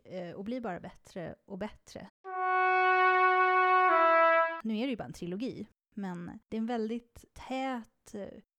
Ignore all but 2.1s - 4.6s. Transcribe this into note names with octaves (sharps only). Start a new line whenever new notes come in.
F#4
E4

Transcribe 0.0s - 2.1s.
eh, och blir bara bättre och bättre.